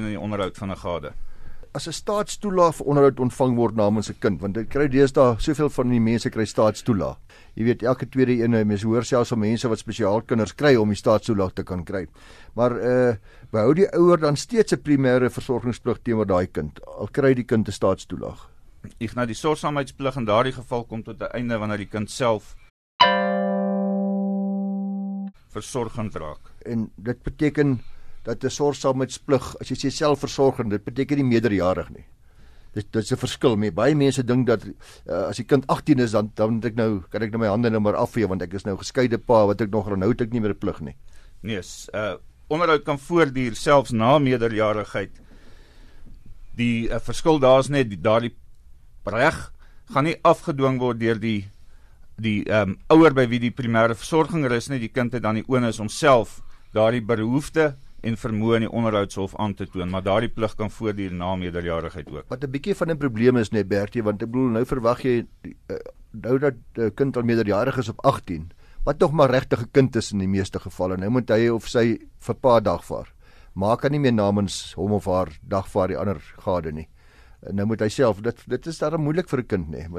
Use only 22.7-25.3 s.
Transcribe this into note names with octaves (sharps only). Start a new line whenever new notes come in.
G3 C5 D5 F5 B5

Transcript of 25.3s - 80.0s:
versorgend raak. En dit beteken dat 'n sorgsaamheidsplig as jy sê selfversorgend, dit beteken nie meerderjarig nie. Dit dit is 'n verskil. My baie mense dink dat uh, as die kind 18 is dan dan ek nou kan ek nou my hande nou maar afvee want ek is nou geskeide pa wat ek nog nou het ek nie meer 'n plig nie. Nee, uh onderhoud kan voortduur selfs na meerderjarigheid. Die uh, verskil daar's net daardie reg gaan nie afgedwing word deur die die ehm um, ouer by wie die primêre versorging is nie, die kind het dan die onus om self daardie behoefte en vermoë in die onderhoudshof aan te toon, maar daardie plig kan voortduur na meerderjarigheid ook. Wat 'n bietjie van 'n probleem is net Bertie, want ek bedoel nou verwag jy uh, nou dat 'n uh, kind al meerderjarig is op 18, wat tog maar regtig 'n kind is in die meeste gevalle. Nou moet hy of sy vir pa dagvaar. Maak kan nie meer namens hom of haar dagvaar die ander gade nie. Uh, nou moet hy self dit dit is darem moeilik vir 'n kind nê, maar